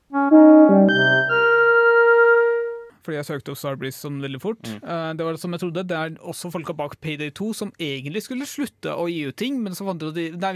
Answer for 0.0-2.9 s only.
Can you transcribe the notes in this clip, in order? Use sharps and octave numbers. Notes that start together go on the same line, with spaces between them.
C#4
C#4 D#4
G3
C3 G6
A#4 F6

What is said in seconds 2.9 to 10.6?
fordi jeg søkte opp Starbreeze sånn veldig fort. Eh, det var det som jeg trodde, det er også folka bak Payday 2 som egentlig skulle slutte å gi ut ting, men så fant de ut at de- nei,